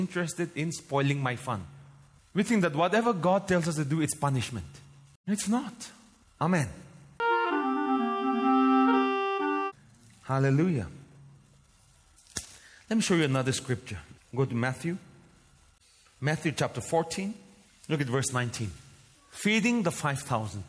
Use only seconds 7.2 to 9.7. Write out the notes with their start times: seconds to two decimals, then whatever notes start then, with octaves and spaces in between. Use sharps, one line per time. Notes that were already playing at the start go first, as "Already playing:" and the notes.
Already playing: A#4
7.28 F4
7.46 F4
7.51 D4 G4
7.63 C4
7.75 D4
7.87 C4
7.98 A#3
8.22 C4
8.32 A#3
8.42 C4
8.87 A#4
8.92 G4
9.39 D4 G4